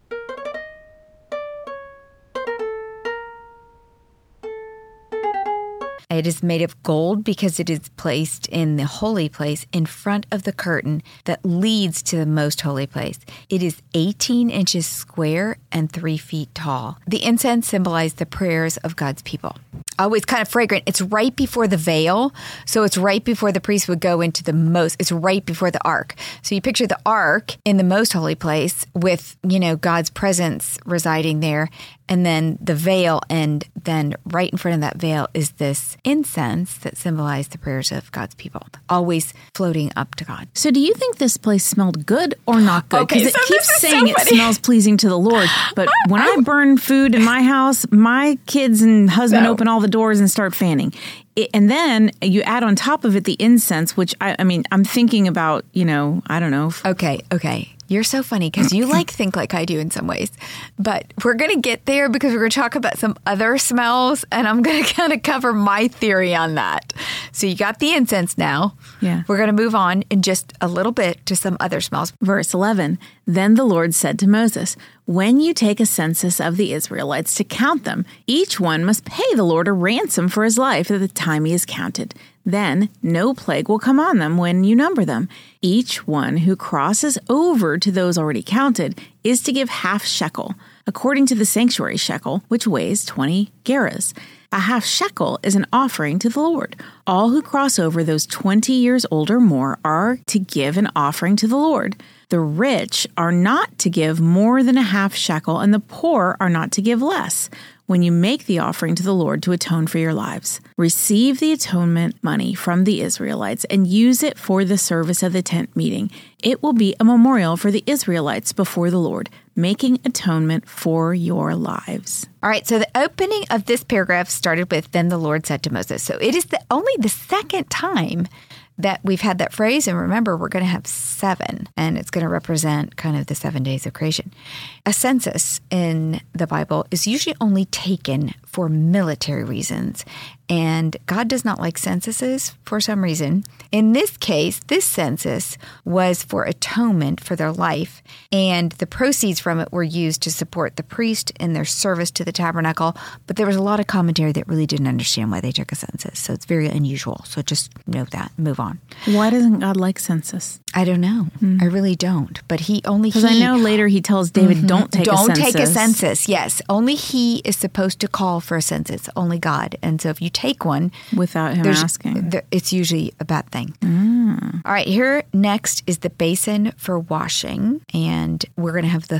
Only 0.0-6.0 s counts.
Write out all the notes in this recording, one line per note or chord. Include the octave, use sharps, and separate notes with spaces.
A#4
C5
C#5
D5
D#5
D5
C#5
C5
A#4
A4
A#4
A4
A4
G#4
G4
G#4
C#5